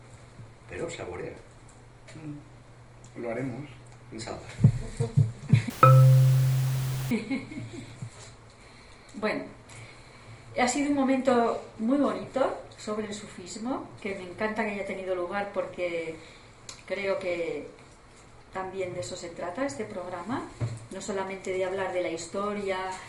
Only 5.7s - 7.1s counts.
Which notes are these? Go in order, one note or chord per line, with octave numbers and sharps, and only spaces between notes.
C3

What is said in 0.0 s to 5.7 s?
Pero saborea. Lo haremos.